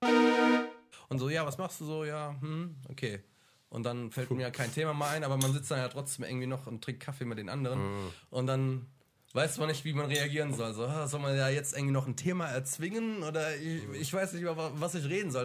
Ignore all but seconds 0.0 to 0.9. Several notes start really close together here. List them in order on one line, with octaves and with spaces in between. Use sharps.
B3 A#4 D#4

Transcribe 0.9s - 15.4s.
und so, ja, was machst du so? Ja, hm, okay. Und dann fällt mir ja kein Thema mehr ein, aber man sitzt dann ja trotzdem irgendwie noch und trinkt Kaffee mit den anderen. Und dann weiß man nicht, wie man reagieren soll. So, ah, soll man ja jetzt irgendwie noch ein Thema erzwingen? Oder ich, ich weiß nicht, über was ich reden soll.